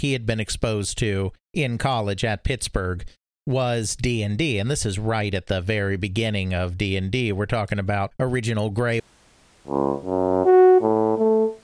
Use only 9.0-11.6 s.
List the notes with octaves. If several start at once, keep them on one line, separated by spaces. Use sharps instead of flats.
C#2
F#2
F#4
A2
A3